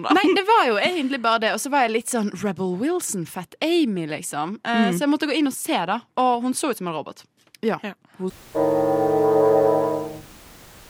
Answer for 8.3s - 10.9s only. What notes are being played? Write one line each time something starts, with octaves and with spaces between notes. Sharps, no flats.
A2 D#3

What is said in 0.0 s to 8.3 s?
da? Nei, det var jo egentlig bare det. Og så var jeg litt sånn Rebel Wilson, Fat Amy, liksom. Eh, Mm. Så jeg måtte gå inn og se, da. Og hun så ut som en robot. Ja, Hun